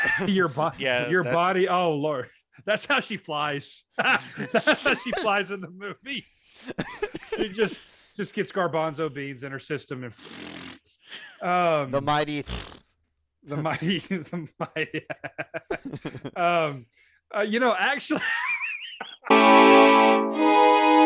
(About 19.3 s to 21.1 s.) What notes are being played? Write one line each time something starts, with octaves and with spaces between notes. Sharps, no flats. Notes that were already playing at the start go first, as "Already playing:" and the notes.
Already playing: A3 C#4 E4 G4
D#4 G#4 B4